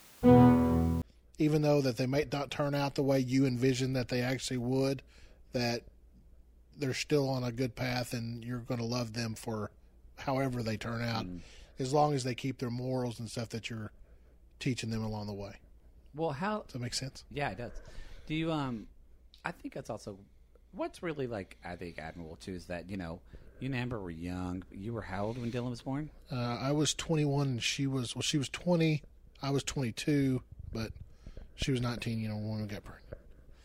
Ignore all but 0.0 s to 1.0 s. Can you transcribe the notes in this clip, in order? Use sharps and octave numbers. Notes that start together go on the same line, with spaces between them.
E2 B2 B3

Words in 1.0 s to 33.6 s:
even though that they might not turn out the way you envision that they actually would, that they're still on a good path and you're going to love them for however they turn out as long as they keep their morals and stuff that you're teaching them along the way Well, how does that make sense Yeah, it does. Do you? Um, I think that's also what's really like I think admirable too is that you know you and Amber were young. You were how old when Dylan was born? Uh, I was 21 and she was well. She was 20. I was 22, but she was 19. You know, when we got pregnant.